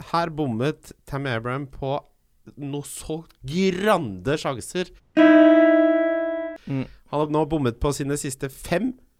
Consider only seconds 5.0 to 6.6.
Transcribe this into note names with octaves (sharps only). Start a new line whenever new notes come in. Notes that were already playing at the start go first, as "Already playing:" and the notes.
D#4 E4